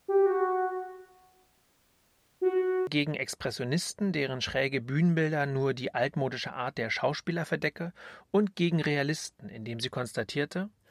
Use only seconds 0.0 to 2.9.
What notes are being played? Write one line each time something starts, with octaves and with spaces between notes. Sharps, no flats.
G4
F#4
F#4